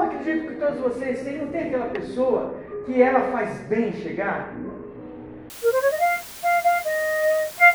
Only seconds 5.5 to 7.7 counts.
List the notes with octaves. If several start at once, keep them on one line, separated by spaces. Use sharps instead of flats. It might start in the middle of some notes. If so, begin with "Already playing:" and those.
A#4
C5
C#5
D#5
F5
F5
F5
D#5
F5